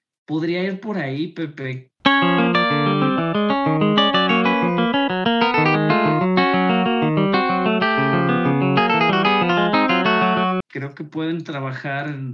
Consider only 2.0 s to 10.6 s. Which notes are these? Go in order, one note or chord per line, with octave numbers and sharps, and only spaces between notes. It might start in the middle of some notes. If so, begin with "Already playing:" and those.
C#4 C#5
F3
A#3
A#3 D5
D3
G3
C4
E3
G#3
C#4
D#3
G#3
C#4 D5
F#3 D5
A#3 C#5
C#4 B4
F3
A#3
C#4
F#3
A#3
B3 A#4
A4
D#3
G4
G#3
A3 F4
D#3
F#3
C#4 F#4
F#3
A#3
A#3
D#3
G3
C4 F#4
F#3
A3
A3 G4
C#3
F3
B3
C#3
F#3
A#3 G#4
A4
E3
G#4
G3 F#4
B3 G#4
F3
F4
G#3
C4 D#4
F#3 F4
A3 F#4
F#3
F#3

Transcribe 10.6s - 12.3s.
Creo que pueden trabajar